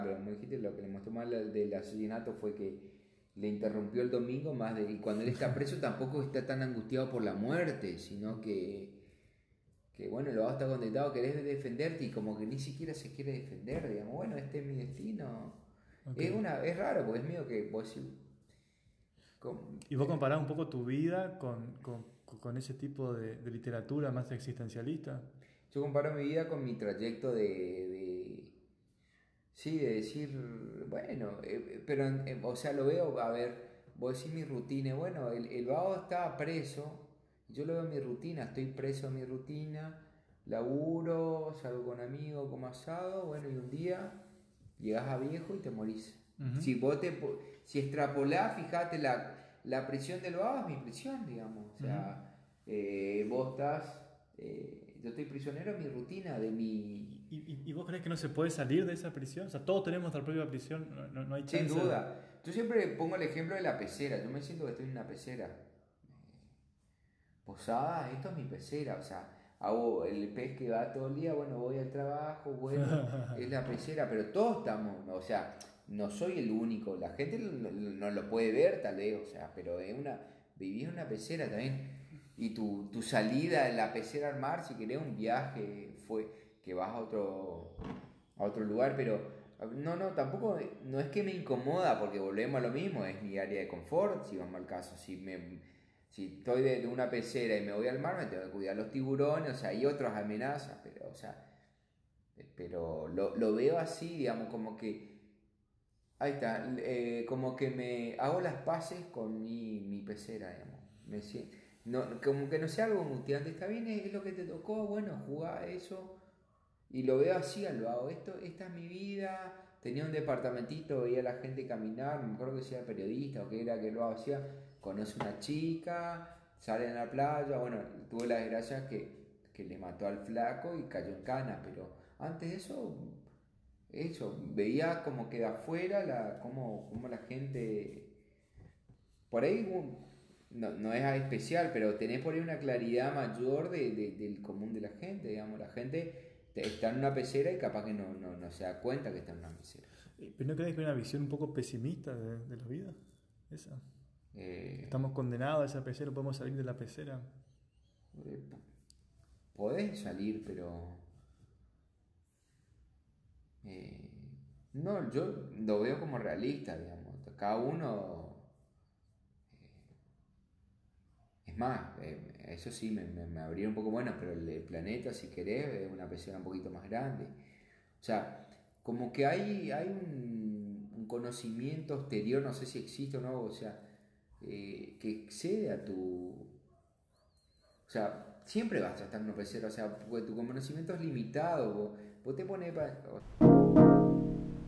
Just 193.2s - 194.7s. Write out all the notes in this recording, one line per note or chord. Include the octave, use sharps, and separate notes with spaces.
C#3 F3 A#3 D#4
C#3 F3 A#3 D#4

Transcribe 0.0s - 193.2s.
pero me dijiste, lo que le molestó más del asesinato fue que le interrumpió el domingo más de, y cuando él está preso tampoco está tan angustiado por la muerte, sino que, que bueno, lo va a estar contentado, querés defenderte y como que ni siquiera se quiere defender, digamos, bueno, este es mi destino. Es, una, es raro, porque es mío que vos ¿Y vos comparás un poco tu vida con, con, con ese tipo de, de literatura más existencialista? Yo comparo mi vida con mi trayecto de, Sí, de decir, bueno, eh, eh, pero, eh, o sea, lo veo, a ver, voy a decir mi rutina, bueno, el, el vago estaba preso, yo lo veo en mi rutina, estoy preso en mi rutina, laburo, salgo con amigos, como asado, bueno, y un día llegas a viejo y te morís. Si vos te, si extrapolás, fíjate, la, la prisión del vago es mi prisión, digamos, o sea, vos estás eh, yo estoy prisionero de mi rutina, de mi... ¿Y, vos crees que no se puede salir de esa prisión? O sea, todos tenemos nuestra propia prisión, no, no hay chance. Sin duda. Yo siempre pongo el ejemplo de la pecera, yo me siento que estoy en una pecera. Eh, posada, esto es mi pecera, o sea, hago el pez que va todo el día, bueno, voy al trabajo, bueno, es la pecera, pero todos estamos, o sea, no soy el único, la gente no, lo puede ver tal vez, o sea, pero es una, en una pecera también. Y tu, tu salida de la pecera al mar, si querés, un viaje fue que vas a otro, a otro lugar, pero no, no, tampoco, no es que me incomoda porque volvemos a lo mismo, es mi área de confort, si vamos al caso, si me... Si estoy de, una pecera y me voy al mar, me tengo que cuidar los tiburones, o sea, hay otras amenazas, pero, o sea, pero lo, lo veo así, digamos, como que, ahí está, eh, como que me hago las paces con mi, mi pecera, digamos, me siento no, como que no sea algo muteante, está bien, es, lo que te tocó, bueno, jugá eso. Y lo veo así, lo hago, esto, esta es mi vida. Tenía un departamentito, veía a la gente caminar, me acuerdo que sea periodista o que era que lo hacía. Conoce una chica, sale a la playa, bueno, tuve la desgracia que, que le mató al flaco y cayó en cana, pero antes de eso, eso, veía como que de afuera la, como, como la gente, por ahí no, no, es especial, pero tenés por ahí una claridad mayor de, del común de la gente, digamos, la gente está en una pecera y capaz que no, no, se da cuenta que está en una pecera. ¿Pero no crees que hay una visión un poco pesimista de, la vida? Esa. Eh, Estamos condenados a esa pecera, podemos salir de la pecera. Eh, podés salir, pero... Eh, no, yo lo veo como realista, digamos. Cada uno más, eh, eso sí, me, me, abriría un poco bueno, pero el, planeta, si querés, es una pecera un poquito más grande. O sea, como que hay, hay un, conocimiento exterior, no sé si existe o no, o sea, eh, que excede a tu... O sea, siempre vas a estar en una pecera, o sea, porque tu conocimiento es limitado, vos te pones, o